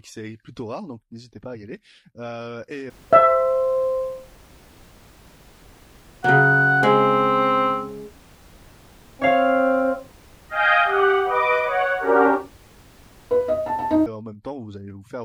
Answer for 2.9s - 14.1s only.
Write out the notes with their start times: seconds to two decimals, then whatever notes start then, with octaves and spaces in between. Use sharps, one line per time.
3.13 C5 E5
6.24 C#3 F#3 F#5
6.83 G#3 C4
9.21 C4 C#5 F5
10.49 D#5 F5 G5 G#5 D#6 G6
10.84 G4 F#5
11.25 B4 D#5 D6
11.63 C#5 F#5
12.00 C#4 D4 F#4 G4 A#4
13.31 B4
13.48 D#5
13.66 A5
13.79 A5
13.91 D#4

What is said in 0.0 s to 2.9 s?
que c'est plutôt rare, donc n'hésitez pas à y aller. Euh, et